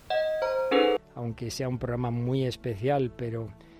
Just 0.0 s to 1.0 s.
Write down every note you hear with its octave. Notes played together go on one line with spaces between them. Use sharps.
D#5 F#5
C5 A#5
C#4 D#4 G#4 A4 B4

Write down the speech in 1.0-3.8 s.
aunque sea un programa muy especial, pero